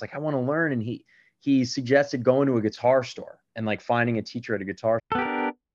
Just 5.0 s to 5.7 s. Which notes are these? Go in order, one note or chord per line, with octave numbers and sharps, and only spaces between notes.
B3 D4 G4 A4 A#4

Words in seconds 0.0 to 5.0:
like I want to learn, and he he suggested going to a guitar store and like finding a teacher at a guitar